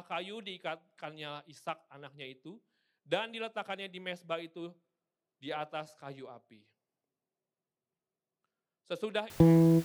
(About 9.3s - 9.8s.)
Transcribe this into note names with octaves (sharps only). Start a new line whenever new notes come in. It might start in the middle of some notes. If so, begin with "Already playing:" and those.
E3